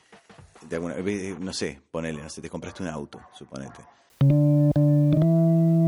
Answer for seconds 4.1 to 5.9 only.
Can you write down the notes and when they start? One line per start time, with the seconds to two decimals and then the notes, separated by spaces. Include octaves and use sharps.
4.21 C#3
4.30 D3
4.76 D3
5.13 D#3
5.22 E3